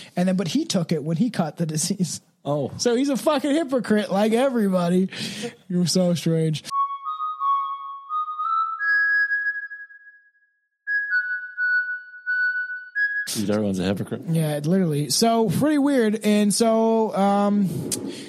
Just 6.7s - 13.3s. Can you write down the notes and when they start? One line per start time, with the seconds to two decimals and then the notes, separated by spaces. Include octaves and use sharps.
6.71 C#6
7.06 D#6
7.40 C#6
8.10 D#6
8.39 D#6
8.45 E6
8.80 G#6
10.87 G#6
11.11 F#6
11.57 F#6
12.27 F#6
12.96 G#6